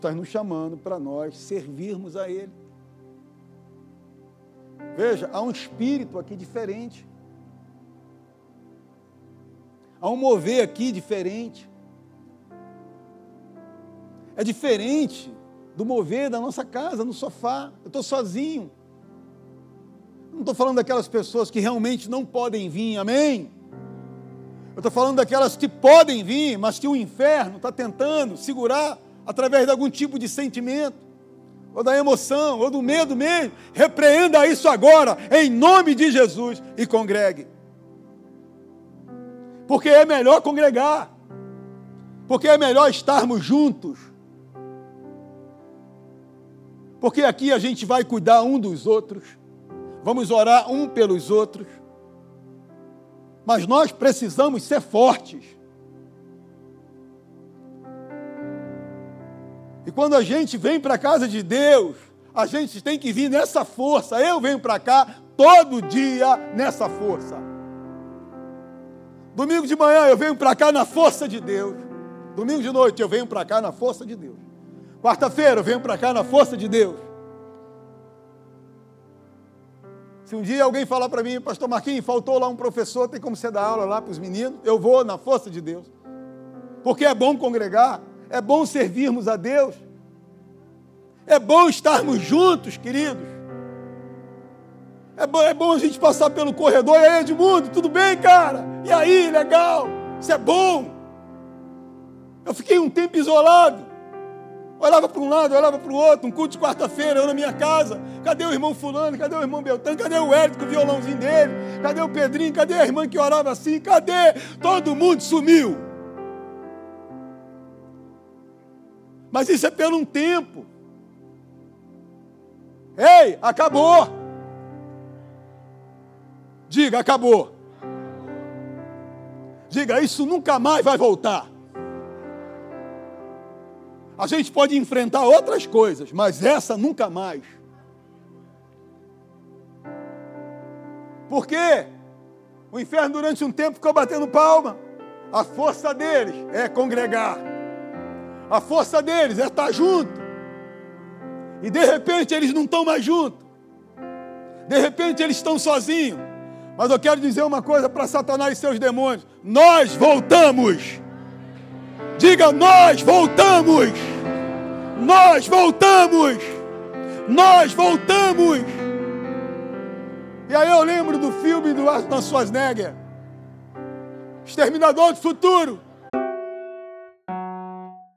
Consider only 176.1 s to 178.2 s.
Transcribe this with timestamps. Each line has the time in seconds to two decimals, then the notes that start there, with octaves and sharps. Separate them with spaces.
176.13 C4 F#4 G4 E5
177.28 F#3 F#5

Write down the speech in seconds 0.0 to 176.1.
está nos chamando para nós servirmos a Ele. Veja, há um espírito aqui diferente. Há um mover aqui diferente. É diferente do mover da nossa casa, no sofá. Eu estou sozinho. Não estou falando daquelas pessoas que realmente não podem vir, amém? Eu estou falando daquelas que podem vir, mas que o inferno está tentando segurar através de algum tipo de sentimento, ou da emoção, ou do medo mesmo. Repreenda isso agora, em nome de Jesus, e congregue. Porque é melhor congregar, porque é melhor estarmos juntos. Porque aqui a gente vai cuidar um dos outros, vamos orar um pelos outros mas nós precisamos ser fortes. E quando a gente vem para a casa de Deus, a gente tem que vir nessa força. Eu venho para cá todo dia nessa força. Domingo de manhã eu venho para cá na força de Deus. Domingo de noite eu venho para cá na força de Deus. Quarta-feira eu venho para cá na força de Deus. Se um dia alguém falar para mim, pastor Marquinhos, faltou lá um professor, tem como você dar aula lá para os meninos, eu vou na força de Deus. Porque é bom congregar, é bom servirmos a Deus, é bom estarmos juntos, queridos. É bom, é bom a gente passar pelo corredor, e aí, Edmundo, tudo bem, cara? E aí, legal? Isso é bom. Eu fiquei um tempo isolado. Olhava para um lado, olhava para o outro, um culto de quarta-feira, eu na minha casa. Cadê o irmão fulano? Cadê o irmão Beltrano? Cadê o Hélio com o violãozinho dele? Cadê o Pedrinho? Cadê a irmã que orava assim? Cadê? Todo mundo sumiu. Mas isso é pelo um tempo. Ei, acabou. Diga, acabou. Diga, isso nunca mais vai voltar. A gente pode enfrentar outras coisas, mas essa nunca mais. Por quê? O inferno durante um tempo ficou batendo palma. A força deles é congregar. A força deles é estar junto. E de repente eles não estão mais juntos. De repente eles estão sozinhos. Mas eu quero dizer uma coisa para Satanás e seus demônios: nós voltamos. Diga, nós voltamos. Nós voltamos. Nós voltamos. E aí eu lembro do filme do Arnold Schwarzenegger. Exterminador do Futuro.